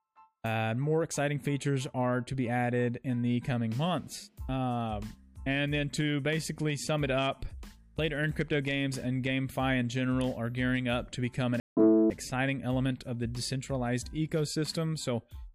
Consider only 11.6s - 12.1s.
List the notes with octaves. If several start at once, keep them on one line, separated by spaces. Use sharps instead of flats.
A3 E4 A4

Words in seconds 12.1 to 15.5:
exciting element of the decentralized ecosystem. So,